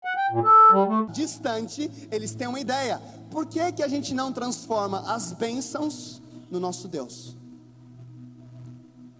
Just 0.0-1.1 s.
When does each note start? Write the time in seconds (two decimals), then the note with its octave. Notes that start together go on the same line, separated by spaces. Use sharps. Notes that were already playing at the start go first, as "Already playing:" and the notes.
0.05 F#5
0.17 G5
0.31 A#2
0.44 A4
0.71 G3
0.87 A3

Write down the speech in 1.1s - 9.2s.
distante, eles têm uma ideia: por que, que a gente não transforma as bênçãos no nosso Deus?